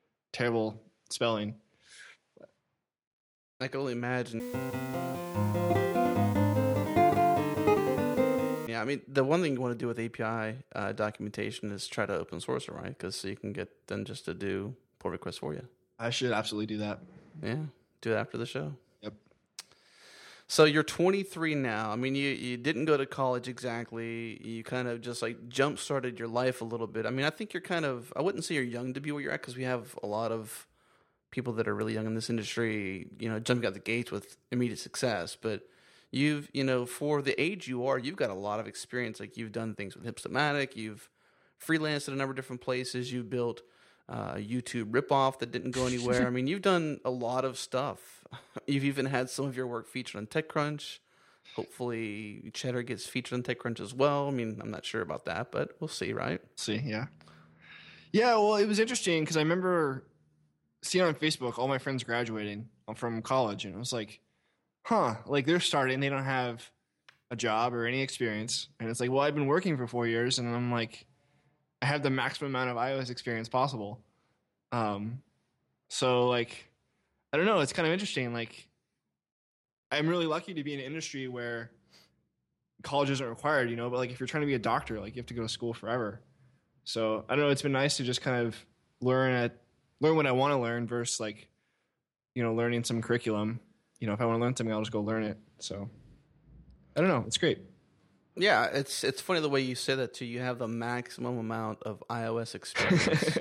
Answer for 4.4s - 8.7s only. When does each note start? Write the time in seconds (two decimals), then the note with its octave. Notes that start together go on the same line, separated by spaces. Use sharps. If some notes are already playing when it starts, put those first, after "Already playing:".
Already playing: B3
4.54 C3
4.73 C3
4.93 F3
5.14 F3
5.34 G#2
5.54 F3
5.70 F4
5.75 F3 G4
5.95 B3 F4
6.05 D4
6.15 G#2 D#4
6.35 G#2 D4
6.56 D3 C4
6.76 G3 D4
6.86 D#4
6.96 D3 F4
7.12 G4
7.16 G3 F4
7.36 D3 D#4
7.56 D3 D#4
7.67 G#4
7.77 D3 G4
7.87 C4
7.98 B3 D4
8.17 D#3 C4
8.38 D#3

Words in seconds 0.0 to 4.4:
terrible spelling. I can only imagine.